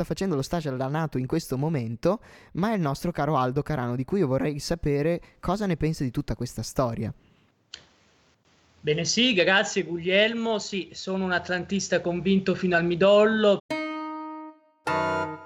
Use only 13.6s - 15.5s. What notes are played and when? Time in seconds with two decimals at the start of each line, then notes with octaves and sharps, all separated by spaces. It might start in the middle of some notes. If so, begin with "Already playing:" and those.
13.70 D#4
14.87 F#2 D#3 B4 A5 F6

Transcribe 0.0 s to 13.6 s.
facendo lo stage alla Nato in questo momento, ma è il nostro caro Aldo Carano, di cui io vorrei sapere cosa ne pensa di tutta questa storia. Bene, sì, grazie Guglielmo. Sì, sono un atlantista convinto fino al midollo,